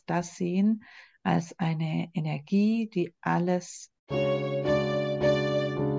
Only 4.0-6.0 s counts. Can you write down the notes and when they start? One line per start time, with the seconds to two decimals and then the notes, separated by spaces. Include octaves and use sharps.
4.10 C#3 G#3 D4 F#4 C#5
4.65 C#3 G#3 D4 F#4 D5
5.21 C#3 G#3 D4 F#4 D5
5.76 C#3 G#3 D4 F#4